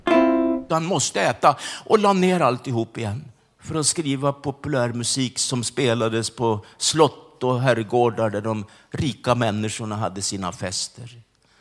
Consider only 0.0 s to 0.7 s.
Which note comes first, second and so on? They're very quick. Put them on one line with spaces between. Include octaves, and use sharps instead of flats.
F4 E4 C4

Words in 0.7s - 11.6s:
och han måste äta och la ner alltihop igen för att skriva populärmusik som spelades på slott och herrgårdar där de rika människorna hade sina fester.